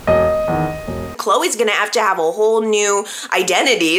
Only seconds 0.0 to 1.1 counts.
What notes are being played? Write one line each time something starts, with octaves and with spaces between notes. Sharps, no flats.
E1 D#5
E2 D#3
E1